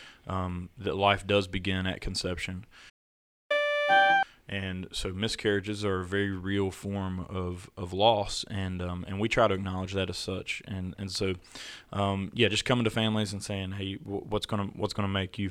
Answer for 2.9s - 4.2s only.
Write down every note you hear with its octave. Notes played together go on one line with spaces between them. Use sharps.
D5
G5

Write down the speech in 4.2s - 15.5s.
And so miscarriages are a very real form of, of loss, and um, and we try to acknowledge that as such. And and so, um, yeah, just coming to families and saying, hey, what's gonna what's gonna make you